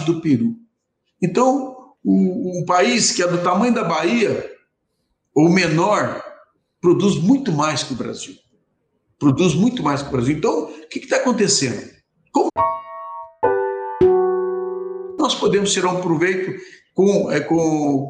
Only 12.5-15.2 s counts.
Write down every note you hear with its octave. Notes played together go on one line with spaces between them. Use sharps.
E5 A#5 C#6
G4 B4 A5
F#4